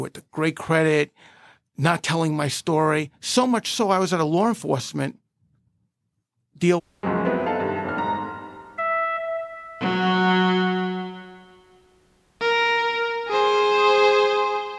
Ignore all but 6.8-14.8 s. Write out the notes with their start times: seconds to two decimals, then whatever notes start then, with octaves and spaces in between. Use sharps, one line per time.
7.03 C#2 F#2 F3 F#3 G#3
7.25 B3 C4 E4 B4
7.46 D#4 A4 F5 A5
7.60 G2 D#3
7.84 F1 F6
7.97 G#2 A#5
8.78 E5
9.80 F#3
12.41 A#4
13.28 G#4 C5